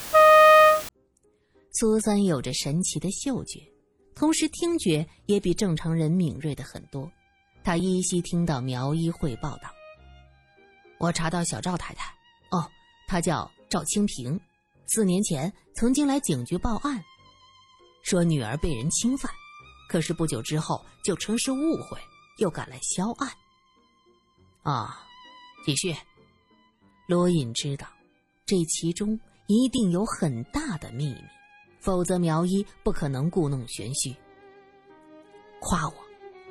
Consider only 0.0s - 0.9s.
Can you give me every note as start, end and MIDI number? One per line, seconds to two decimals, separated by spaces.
0.15 0.76 75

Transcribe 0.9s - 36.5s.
苏三有着神奇的嗅觉，同时听觉也比正常人敏锐的很多。他依稀听到苗一汇报道：“我查到小赵太太，哦，她叫赵清平，四年前曾经来警局报案，说女儿被人侵犯，可是不久之后就称是误会，又赶来销案。”啊。继续，罗隐知道，这其中一定有很大的秘密，否则苗一不可能故弄玄虚。夸我，